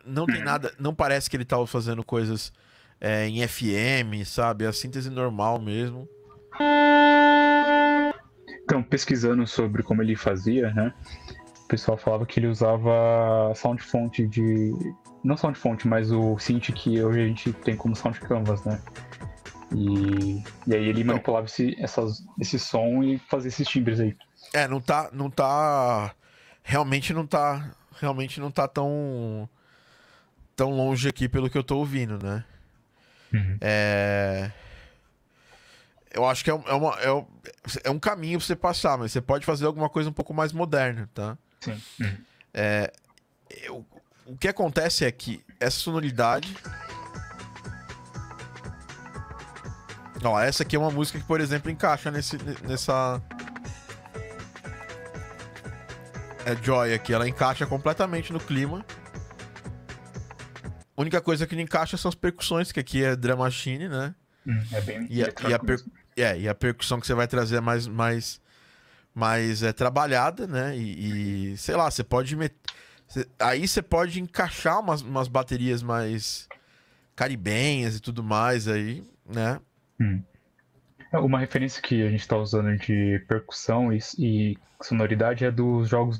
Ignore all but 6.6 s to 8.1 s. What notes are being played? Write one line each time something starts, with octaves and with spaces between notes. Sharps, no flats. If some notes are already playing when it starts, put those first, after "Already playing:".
Already playing: D4
D4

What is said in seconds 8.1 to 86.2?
Então, pesquisando sobre como ele fazia, né? O pessoal falava que ele usava sound font de. Não sound font, mas o synth que hoje a gente tem como sound canvas, né? E, e aí ele manipulava esse, essas, esse som e fazia esses timbres aí. É, não tá. Não tá. Realmente não tá. Realmente não tá tão. tão longe aqui pelo que eu tô ouvindo, né? Uhum. É eu acho que é, é, uma, é, é, um caminho pra você passar, mas você pode fazer alguma coisa um pouco mais moderna, tá? Sim. É, eu, o que acontece é que essa sonoridade. Ó, essa aqui é uma música que, por exemplo, encaixa nesse, nessa. É Joy aqui, ela encaixa completamente no clima. A única coisa que não encaixa são as percussões, que aqui é drum machine, né? Hum, é bem e a, e a, per... é, e a percussão que você vai trazer é mais, mais, mais é, trabalhada, né? E, e sei lá, você pode met... aí você pode encaixar umas, umas baterias mais caribenhas e tudo mais aí, né? Hum. Uma referência que a gente está usando de percussão e, e, sonoridade é dos jogos